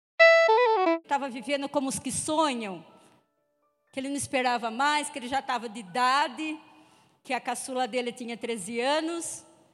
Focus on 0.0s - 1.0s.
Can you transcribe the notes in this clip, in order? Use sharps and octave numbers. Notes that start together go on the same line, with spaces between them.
E5
A4
B4
A4
F#4
E4